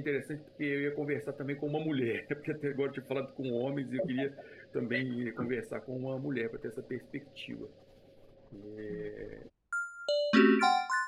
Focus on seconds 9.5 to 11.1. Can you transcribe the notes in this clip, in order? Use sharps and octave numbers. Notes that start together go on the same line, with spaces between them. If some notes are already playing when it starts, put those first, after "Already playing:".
F6
D5
A3 C4 C#4 F#4 G4
F#5 G5 C6 F6 A6 D7
C6 F#6 A6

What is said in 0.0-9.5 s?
interessante porque eu ia conversar também com uma mulher, porque até agora eu tinha falado com homens e eu queria também conversar com uma mulher para ter essa perspectiva. É,